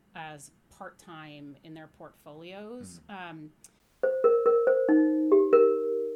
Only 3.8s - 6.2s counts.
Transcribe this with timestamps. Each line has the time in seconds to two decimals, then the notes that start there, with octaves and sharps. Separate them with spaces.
4.03 C5
4.24 A#4
4.46 A#4
4.67 C5
4.89 D#4
5.32 G4
5.53 A#4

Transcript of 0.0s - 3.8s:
as part time in their portfolios. Um,